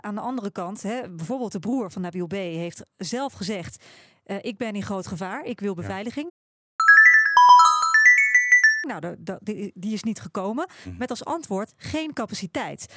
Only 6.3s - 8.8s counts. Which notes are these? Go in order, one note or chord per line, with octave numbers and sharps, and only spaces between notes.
E6
G#6
A6
B6
A6
G#6
B5
B5
E6
D#6
E6
A6
B6
C#7
B6
B6
A6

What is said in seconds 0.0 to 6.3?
Aan de andere kant, hè, bijvoorbeeld de broer van Nabil B. heeft zelf gezegd. Uh, ik ben in groot gevaar, ik wil beveiliging.